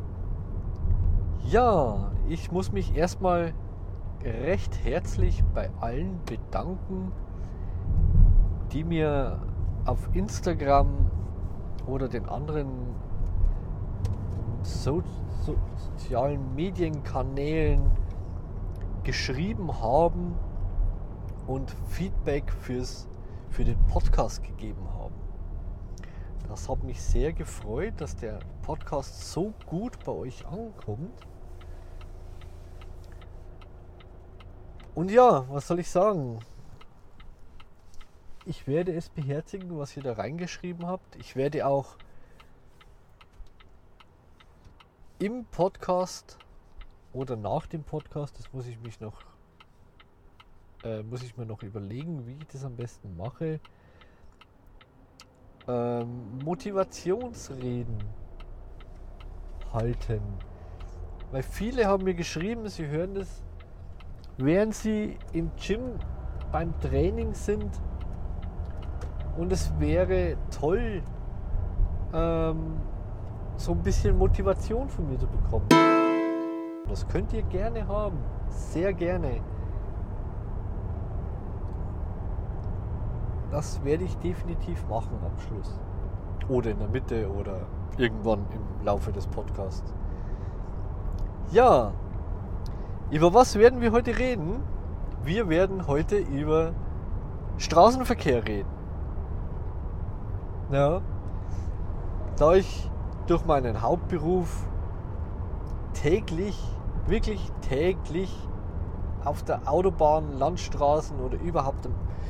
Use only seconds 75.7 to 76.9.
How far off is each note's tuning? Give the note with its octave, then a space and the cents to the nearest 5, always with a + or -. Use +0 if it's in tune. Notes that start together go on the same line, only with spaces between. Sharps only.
E4 +0 A4 +0 C5 +0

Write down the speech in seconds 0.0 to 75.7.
Ja, ich muss mich erstmal recht herzlich bei allen bedanken, die mir auf Instagram oder den anderen so, so, sozialen Medienkanälen geschrieben haben und Feedback fürs, für den Podcast gegeben haben. Das hat mich sehr gefreut, dass der Podcast so gut bei euch ankommt. Und ja, was soll ich sagen? Ich werde es beherzigen, was ihr da reingeschrieben habt. Ich werde auch im Podcast oder nach dem Podcast, das muss ich mich noch, äh, muss ich mir noch überlegen, wie ich das am besten mache. Ähm, Motivationsreden halten. Weil viele haben mir geschrieben, sie hören das während sie im Gym beim Training sind. Und es wäre toll, ähm, so ein bisschen Motivation von mir zu bekommen.